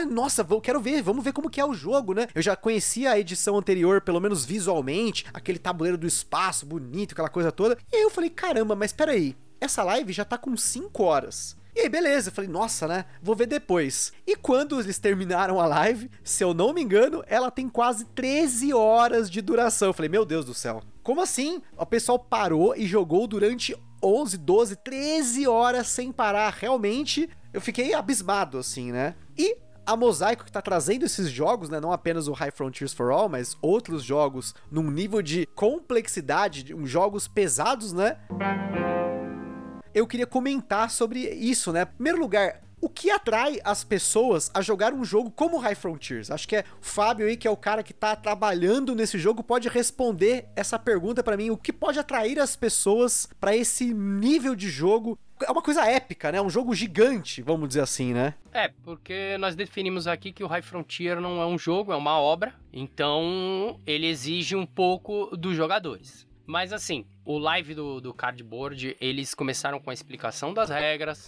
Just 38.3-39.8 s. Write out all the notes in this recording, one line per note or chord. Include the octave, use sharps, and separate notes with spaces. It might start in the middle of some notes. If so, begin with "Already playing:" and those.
Already playing: G2 F3 A#3
G3
E3 F3 G#3 C4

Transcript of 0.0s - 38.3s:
Nossa, vou, quero ver, vamos ver como que é o jogo, né? Eu já conhecia a edição anterior, pelo menos visualmente, aquele tabuleiro do espaço bonito, aquela coisa toda. E aí eu falei, caramba, mas peraí, essa live já tá com 5 horas. E aí, beleza, eu falei, nossa, né? Vou ver depois. E quando eles terminaram a live, se eu não me engano, ela tem quase 13 horas de duração. Eu falei, meu Deus do céu. Como assim? O pessoal parou e jogou durante 11, 12, 13 horas sem parar. Realmente, eu fiquei abismado, assim, né? E a Mosaico que tá trazendo esses jogos, né, não apenas o High Frontiers for All, mas outros jogos num nível de complexidade, de, jogos pesados, né?